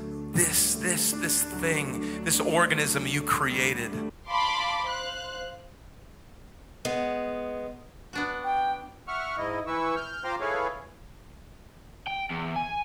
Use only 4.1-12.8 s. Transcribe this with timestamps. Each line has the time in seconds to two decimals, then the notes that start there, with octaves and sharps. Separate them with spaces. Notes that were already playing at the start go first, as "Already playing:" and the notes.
4.28 F5 A5 B5 C6 D6
4.85 C5 F5 F#6
6.85 G#3 B3
8.13 B3 D4 F#4
8.44 G5
9.08 E5 F#5 C#6 F6
9.37 G#2 E4 D#5
9.67 E3 E4 B4 C#6 E6
9.96 F6 G6
10.24 F4 C5 G5 A#5 C6 D6
10.41 E4 G#4 A4 B4 C#5 F5
12.07 G5
12.31 E2
12.56 G#5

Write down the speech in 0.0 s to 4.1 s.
This, this, this thing, this organism you created